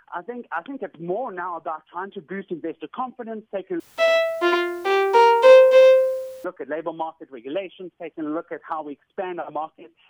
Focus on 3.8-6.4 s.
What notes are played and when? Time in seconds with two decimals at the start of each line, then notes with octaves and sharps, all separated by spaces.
3.99 E5
4.42 F4
4.85 G4
5.14 A#4
5.43 C5
5.72 C5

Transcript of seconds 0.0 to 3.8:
I think I think it's more now about trying to boost investor confidence, taking a